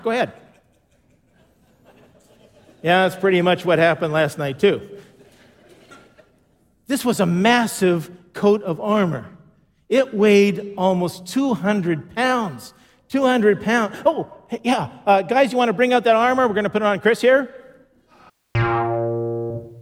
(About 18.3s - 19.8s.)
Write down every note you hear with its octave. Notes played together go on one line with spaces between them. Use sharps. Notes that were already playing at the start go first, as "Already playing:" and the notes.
A#2